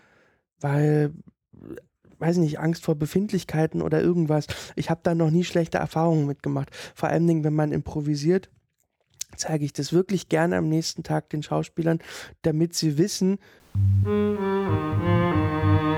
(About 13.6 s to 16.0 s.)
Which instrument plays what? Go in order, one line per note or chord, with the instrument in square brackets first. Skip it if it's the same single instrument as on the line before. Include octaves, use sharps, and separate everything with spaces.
[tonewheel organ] G2
[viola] G#3
G3
[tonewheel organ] G#2 [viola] D#3
[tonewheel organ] G#2
[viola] F3
[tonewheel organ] G#2
A#2
[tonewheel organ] G2 [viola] D#3
[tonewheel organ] G#2
G2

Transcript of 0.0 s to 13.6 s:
Weil, weiß nicht, Angst vor Befindlichkeiten oder irgendwas. Ich habe da noch nie schlechte Erfahrungen mitgemacht. Vor allen Dingen, wenn man improvisiert, zeige ich das wirklich gerne am nächsten Tag den Schauspielern, damit sie wissen,